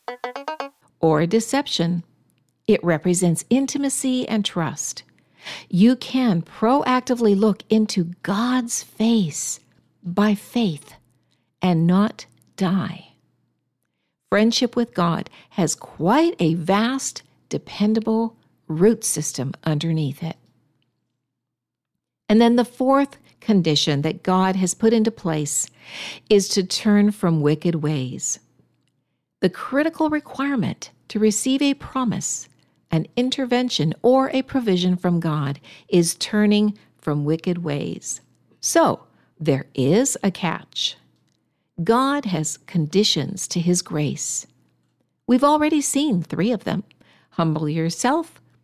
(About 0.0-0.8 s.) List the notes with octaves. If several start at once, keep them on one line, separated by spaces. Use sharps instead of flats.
B3
B3
C#4
D#4
C#4